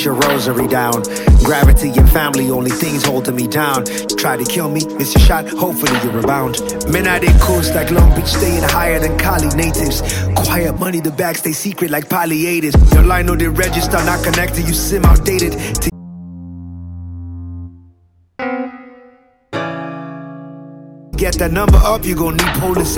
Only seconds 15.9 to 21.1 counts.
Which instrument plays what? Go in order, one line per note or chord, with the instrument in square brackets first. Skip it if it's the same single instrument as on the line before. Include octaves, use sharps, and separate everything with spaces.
[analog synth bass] F2
[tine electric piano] B3 C4
[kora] C#3 E3 C#4 D5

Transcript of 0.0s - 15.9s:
your rosary down. Gravity and family, only things holding me down. Try to kill me, miss a shot, hopefully you rebound. Men I they coast like Long Beach, staying higher than Cali natives. Quiet money, the bags stay secret like polyators. Your line know they register, not connected, you sim outdated. To